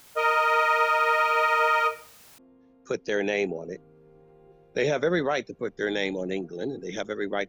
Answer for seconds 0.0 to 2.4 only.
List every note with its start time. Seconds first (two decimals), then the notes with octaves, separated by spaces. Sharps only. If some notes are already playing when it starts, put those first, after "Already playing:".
0.16 A#4 D#5